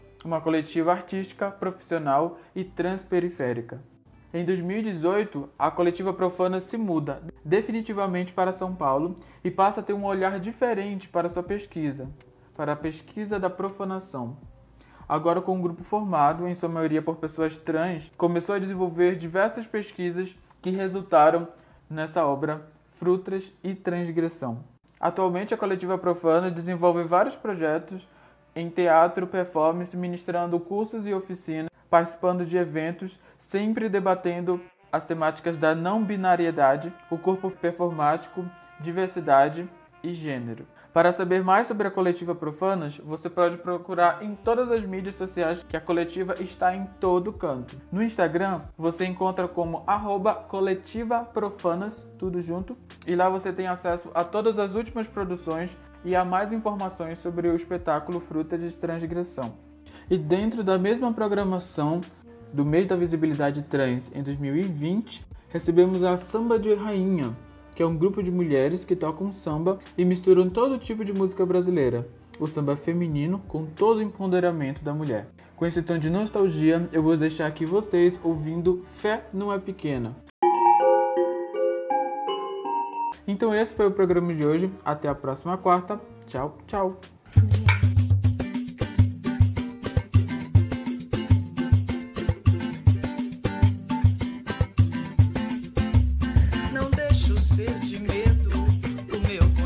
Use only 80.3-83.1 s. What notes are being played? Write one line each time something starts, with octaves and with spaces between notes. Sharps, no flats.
F4 G#5
A#5
G#5
G#4 C5
F4
G#4 C5
D4 G#5
G4 A#4 C6
D4 A#5
A#5